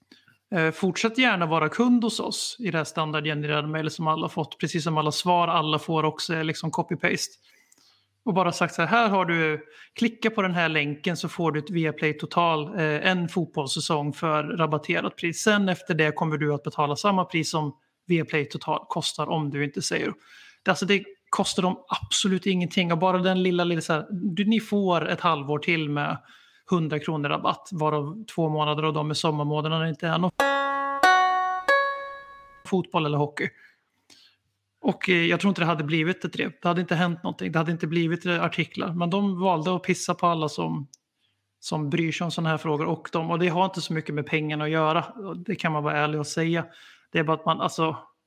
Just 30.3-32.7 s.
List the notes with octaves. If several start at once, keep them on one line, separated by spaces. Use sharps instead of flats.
C#4
F#4
C#5